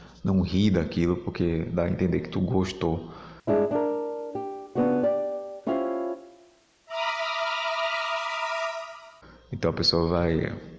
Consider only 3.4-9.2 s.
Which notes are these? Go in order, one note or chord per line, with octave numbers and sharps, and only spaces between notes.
G2 G#3 D4 E4
D4 A#4
G4
C#3 B3 D4 F4 F#4
G4 D5
C#4 E4 F4 G4 C5 F5
E5 A#5 B5 D6 D#6 F6